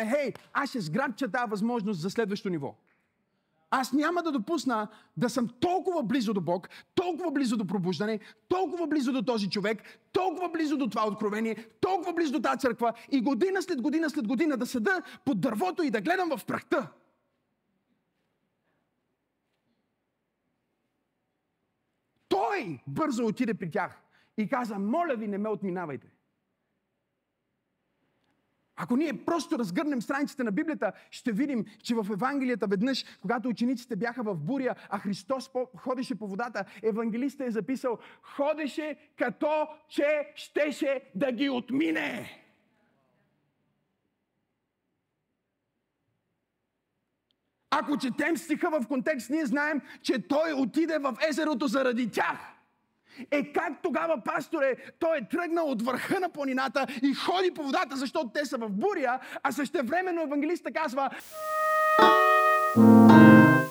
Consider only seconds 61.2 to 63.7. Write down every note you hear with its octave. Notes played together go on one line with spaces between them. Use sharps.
D#5
F#4 A4
A2 A#3 C4
C3 D#3 E3 D#4 A#4 C5 A#5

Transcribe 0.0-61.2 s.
хей, аз ще сграбча тази възможност за следващото ниво. Аз няма да допусна да съм толкова близо до Бог, толкова близо до пробуждане, толкова близо до този човек, толкова близо до това откровение, толкова близо до тази църква и година след година след година да седа под дървото и да гледам в прахта. Той бързо отиде при тях и каза, моля ви, не ме отминавайте. Ако ние просто разгърнем страниците на Библията, ще видим, че в Евангелията веднъж, когато учениците бяха в буря, а Христос ходеше по водата, евангелистът е записал, ходеше като че щеше да ги отмине. Ако четем стиха в контекст, ние знаем, че той отиде в езерото заради тях. Е как тогава, пасторе, той е тръгнал от върха на планината и ходи по водата, защото те са в буря, а същевременно евангелиста казва,